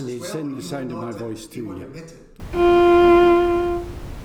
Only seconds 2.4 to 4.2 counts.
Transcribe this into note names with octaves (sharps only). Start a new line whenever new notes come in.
F4